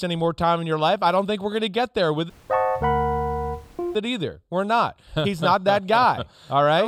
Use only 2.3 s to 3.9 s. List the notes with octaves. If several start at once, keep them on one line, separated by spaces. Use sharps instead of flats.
C5 D#5 F#5 A5 C#6
D2 A#4 F#5 B5
F4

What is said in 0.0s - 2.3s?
any more time in your life. I don't think we're going to get there with